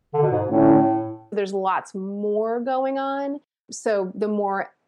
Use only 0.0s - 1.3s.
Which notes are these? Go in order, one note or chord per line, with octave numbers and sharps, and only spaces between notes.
D3
B2
G#2
A2 D3 A3 C#4 E4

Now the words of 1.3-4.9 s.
there's lots more going on. So the more